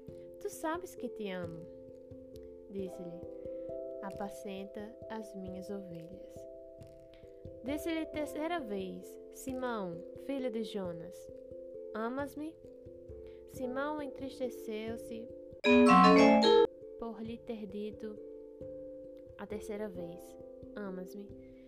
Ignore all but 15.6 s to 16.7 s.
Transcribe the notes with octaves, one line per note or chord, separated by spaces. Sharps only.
B3 G#4 D5
F#3 C4 F5 C6 C#6 E6
C#4 A4 D#5
A3 C5 D5 E5 G#5
E4 G#4 A#4 A5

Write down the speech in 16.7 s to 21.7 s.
por lhe ter dito a terceira vez: Amas-me?